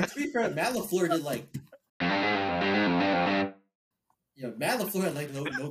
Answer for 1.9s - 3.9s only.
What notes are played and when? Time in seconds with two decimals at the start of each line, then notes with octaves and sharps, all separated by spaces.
2.02 F2
2.10 G2
2.23 G#2
2.35 G2
2.48 F2
2.61 G2
2.74 G#2
2.87 F2
3.00 G2
3.13 F2
3.26 G2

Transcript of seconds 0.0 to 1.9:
to be fair, Matt LaFleur did like,